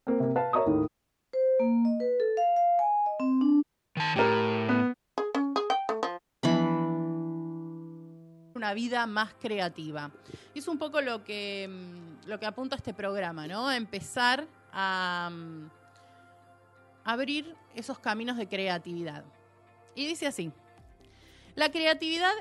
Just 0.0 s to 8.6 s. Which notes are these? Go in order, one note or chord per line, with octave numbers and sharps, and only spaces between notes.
A#3 C4
C3 A#3
B4 F5 A5
A#4 C#5 E5 A#5 C#6 D#6
D#2 A2 D#3
C5
A#3
D#5
B4
A4
F5
F5
G#5
D#5
C4
D4
D#3 A5
A2 G4 A#4
B3
G#4
C#4
G#4
G5
A3
F3
E3 F3 B3 D4 E5 B5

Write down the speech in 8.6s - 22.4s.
una vida más creativa? Y es un poco lo que, mm, lo que apunta este programa, ¿no? Empezar a um, abrir esos caminos de creatividad. Y dice así. La creatividad